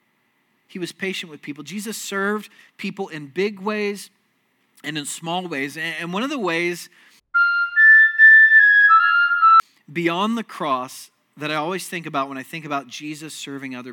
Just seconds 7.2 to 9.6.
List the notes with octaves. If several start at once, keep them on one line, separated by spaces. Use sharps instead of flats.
F6
A6
A6
A6
G#6
E6
F6
E6